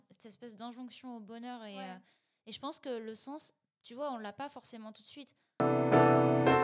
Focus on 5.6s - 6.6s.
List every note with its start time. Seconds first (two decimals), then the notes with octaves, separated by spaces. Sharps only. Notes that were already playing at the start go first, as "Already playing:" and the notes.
Already playing: C3 E3 B3 D4 A4
5.91 C3 E3 B3 D4 A4
6.46 C4 F#4 A4 C5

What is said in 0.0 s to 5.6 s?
cette espèce d'injonction au bonheur. Et, euh, et je pense que le sens, tu vois, on l'a pas forcément tout de suite.